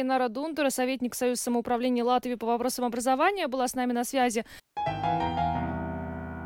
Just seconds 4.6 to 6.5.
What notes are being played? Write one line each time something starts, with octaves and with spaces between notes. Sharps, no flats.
G#5
G#1 E5 G5
E3 F5 G#5
E2 G5 A#5
E2 F5 G#5
C2
C2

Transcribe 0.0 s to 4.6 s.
Инара Дундура, советник Союза самоуправления Латвии по вопросам образования, была с нами на связи.